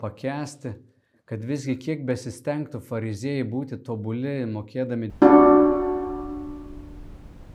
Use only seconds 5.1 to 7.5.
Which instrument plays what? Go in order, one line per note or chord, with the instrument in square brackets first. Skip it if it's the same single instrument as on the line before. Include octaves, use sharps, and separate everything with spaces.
[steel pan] D4 F#4